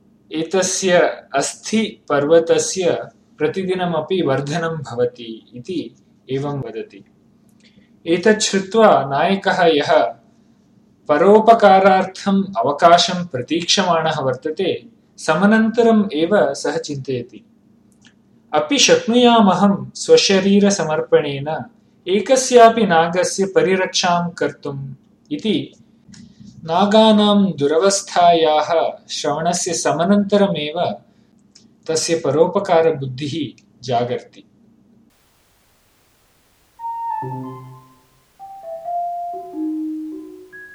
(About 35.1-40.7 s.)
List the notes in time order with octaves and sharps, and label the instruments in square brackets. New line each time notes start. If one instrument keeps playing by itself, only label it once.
[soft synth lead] A#5
A5
C3
C6
[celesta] G5
E5
F5
F#4
D#4
F#4
G#6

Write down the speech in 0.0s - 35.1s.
एतस्य अस्थिपर्वतस्य प्रतिदिनमपि वर्धनं भवति इति एवं वदति। एतत् श्रुत्वा नायकः यः परोपकारार्थम् अवकाशं प्रतीक्षमाणः वर्तते, समनन्तरम् एव सः चिन्तयति। अपि शक्नुयामहं स्वशरीरसमर्पणेन, एकस्यापि नागस्य परिरक्षां कर्तुम् इति नागानां दुरवस्थायाः श्रवणस्य समनन्तरमेव तस्य परोपकारबुद्धिः जागर्ति।